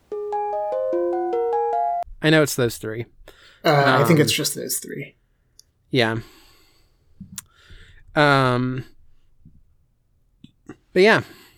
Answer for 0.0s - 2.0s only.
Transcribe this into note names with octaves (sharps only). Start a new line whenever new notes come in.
G#4
G#5
D#5
C5
F4
F#5
A#4
G#5
F5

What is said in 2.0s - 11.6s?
I know it's those three. Uh, I think it's um, just those three. Yeah. Um, but yeah,